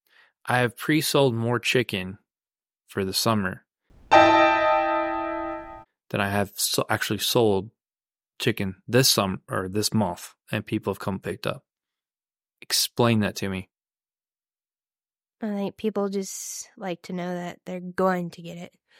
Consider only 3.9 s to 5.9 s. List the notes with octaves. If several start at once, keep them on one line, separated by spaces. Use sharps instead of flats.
E4 D#5 G5 A5